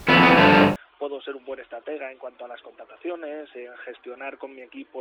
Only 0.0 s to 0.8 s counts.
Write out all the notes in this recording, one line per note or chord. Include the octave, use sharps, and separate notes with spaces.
F2 E3 B3
B3
G2 D3 F3 A3
G3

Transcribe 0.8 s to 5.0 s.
puedo ser un buen estratega en cuanto a las contrataciones, en gestionar con mi equipo